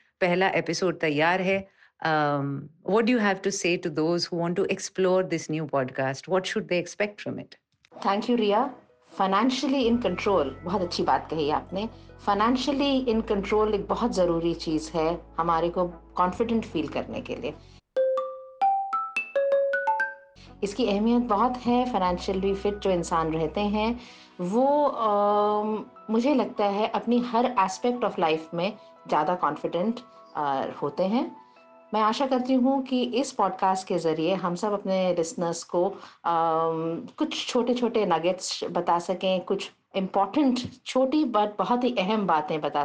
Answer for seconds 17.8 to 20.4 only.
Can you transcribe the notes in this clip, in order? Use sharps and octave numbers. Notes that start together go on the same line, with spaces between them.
C5
D6
G5
E6
E7
C#5
C#5
F#6
A5
G6